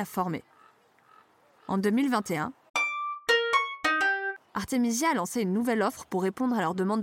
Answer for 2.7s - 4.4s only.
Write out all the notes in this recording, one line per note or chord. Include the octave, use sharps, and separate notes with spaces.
D6
A#4
C#6
D#4
G4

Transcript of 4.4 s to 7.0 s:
Artemisia a lancé une nouvelle offre pour répondre à leurs demandes